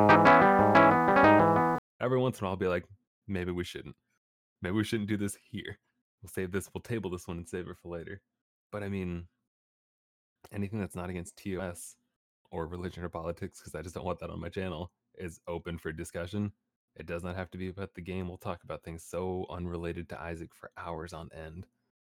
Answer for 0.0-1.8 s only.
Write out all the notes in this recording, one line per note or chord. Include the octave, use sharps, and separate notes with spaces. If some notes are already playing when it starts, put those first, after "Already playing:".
Already playing: G#2
E3 D#4 G4
B3 C#4 E4
G3
G#2
E3 C#4 E4
B3
G3
C#4
G#2 D#4
E3
B3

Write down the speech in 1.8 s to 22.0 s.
Every once in a while, I'll be like, maybe we shouldn't. Maybe we shouldn't do this here. We'll save this, we'll table this one and save it for later. But I mean, anything that's not against TOS or religion or politics, because I just don't want that on my channel, is open for discussion. It does not have to be about the game. We'll talk about things so unrelated to Isaac for hours on end.